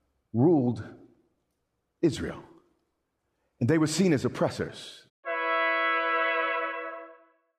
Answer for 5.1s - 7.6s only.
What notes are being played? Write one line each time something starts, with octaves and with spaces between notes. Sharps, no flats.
E4 B4 C#5 E5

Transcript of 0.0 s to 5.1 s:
ruled Israel. And they were seen as oppressors.